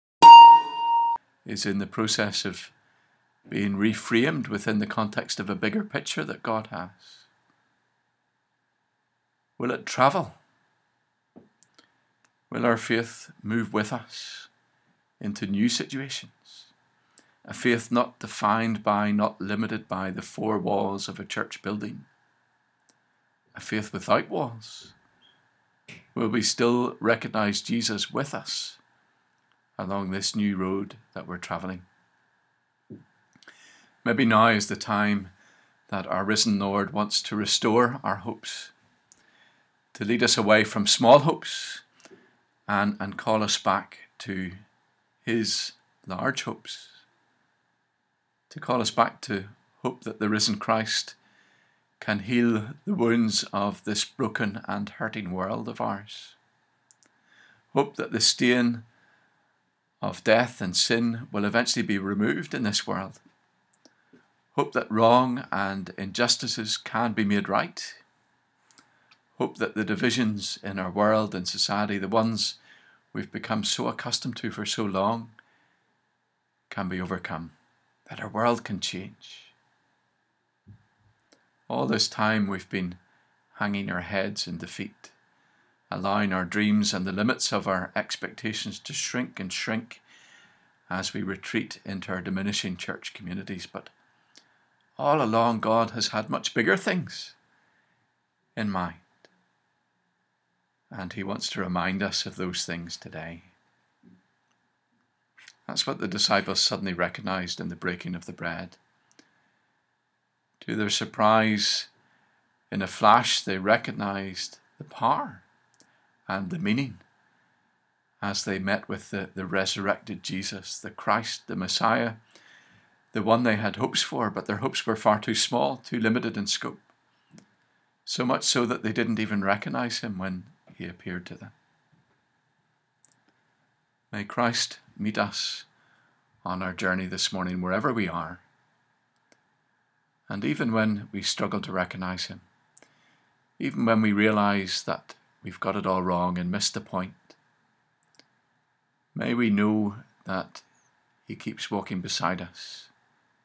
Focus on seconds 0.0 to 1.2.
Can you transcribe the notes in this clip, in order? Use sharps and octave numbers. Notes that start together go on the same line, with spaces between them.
A#5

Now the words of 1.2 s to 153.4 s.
is in the process of being reframed within the context of a bigger picture that God has. Will it travel? Will our faith move with us into new situations? A faith not defined by, not limited by the four walls of a church building. A faith without walls. Will we still recognize Jesus with us along this new road that we're traveling? Maybe now is the time that our risen Lord wants to restore our hopes, to lead us away from small hopes and, and call us back to His large hopes to call us back to hope that the risen Christ can heal the wounds of this broken and hurting world of ours. Hope that the stain of death and sin will eventually be removed in this world. Hope that wrong and injustices can be made right. Hope that the divisions in our world and society, the ones we've become so accustomed to for so long, can be overcome that our world can change. All this time we've been hanging our heads in defeat, allowing our dreams and the limits of our expectations to shrink and shrink as we retreat into our diminishing church communities. But all along, God has had much bigger things in mind. And He wants to remind us of those things today. That's what the disciples suddenly recognized in the breaking of the bread. To their surprise, in a flash, they recognized the power and the meaning as they met with the, the resurrected Jesus, the Christ, the Messiah, the one they had hopes for, but their hopes were far too small, too limited in scope. So much so that they didn't even recognize him when he appeared to them. May Christ meet us on our journey this morning, wherever we are. And even when we struggle to recognize Him, even when we realize that we've got it all wrong and missed the point, may we know that He keeps walking beside us,